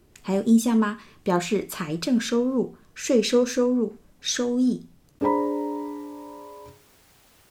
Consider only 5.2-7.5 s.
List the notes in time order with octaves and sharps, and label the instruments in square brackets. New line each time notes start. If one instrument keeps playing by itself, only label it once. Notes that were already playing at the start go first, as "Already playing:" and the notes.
[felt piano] D4 G#4 C5 A#5 B5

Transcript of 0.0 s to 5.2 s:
还有印象吗？表示财政收入、税收收入、收益。